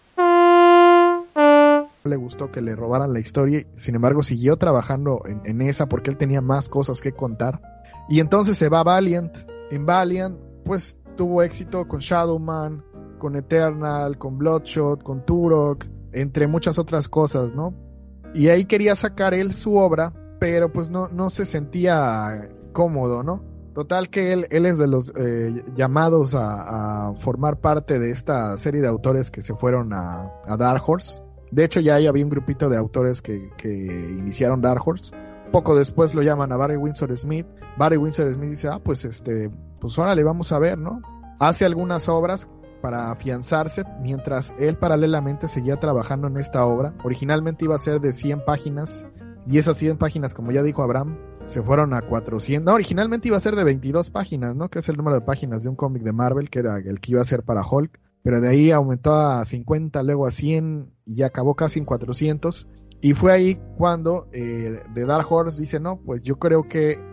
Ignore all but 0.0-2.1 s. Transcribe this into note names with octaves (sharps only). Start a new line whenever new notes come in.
F4
D4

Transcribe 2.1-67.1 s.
le gustó que le robaran la historia, sin embargo siguió trabajando en, en esa porque él tenía más cosas que contar, y entonces se va Valiant, en Valiant pues tuvo éxito con Shadowman, con Eternal, con Bloodshot, con Turok, entre muchas otras cosas, ¿no? Y ahí quería sacar él su obra, pero pues no, no se sentía cómodo, ¿no? Total que él, él es de los eh, llamados a, formar parte de esta serie de autores que se fueron a, Dark Horse. De hecho ya ahí había un grupito de autores que, que iniciaron Dark Horse. Poco después lo llaman a Barry Windsor Smith. Barry Windsor Smith dice, ah, pues este, pues ahora le vamos a ver, ¿no? Hace algunas obras para afianzarse, mientras él paralelamente seguía trabajando en esta obra. Originalmente iba a ser de 100 páginas, y esas 100 páginas, como ya dijo Abraham, se fueron a 400. No, originalmente iba a ser de 22 páginas, ¿no? Que es el número de páginas de un cómic de Marvel, que era el que iba a ser para Hulk. Pero de ahí aumentó a 50, luego a 100 y acabó casi en 400. Y fue ahí cuando eh, The Dark Horse dice, no, pues yo creo que